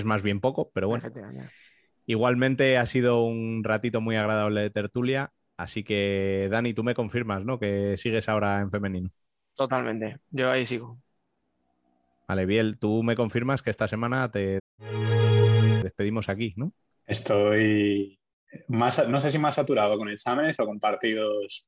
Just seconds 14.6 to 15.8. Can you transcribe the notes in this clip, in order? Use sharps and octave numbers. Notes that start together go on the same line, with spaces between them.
A2 G#4 A#4 G#6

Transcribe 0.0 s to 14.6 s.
es más bien poco, pero bueno. Igualmente ha sido un ratito muy agradable de tertulia, así que Dani, tú me confirmas, ¿no? Que sigues ahora en femenino. Totalmente. Yo ahí sigo. Vale, Biel, tú me confirmas que esta semana te